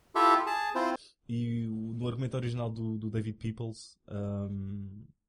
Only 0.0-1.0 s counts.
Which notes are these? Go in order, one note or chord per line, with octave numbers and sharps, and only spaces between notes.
E4 F4 G4 A4 E5
G#4 A5
C4 E4 F4 C5